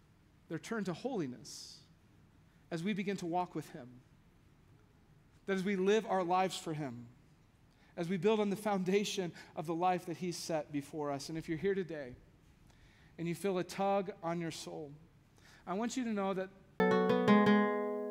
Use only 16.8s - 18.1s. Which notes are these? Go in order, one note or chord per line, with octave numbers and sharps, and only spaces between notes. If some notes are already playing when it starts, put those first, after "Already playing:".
Already playing: F#3 B3 A4
F#4
B3
G#3
G#3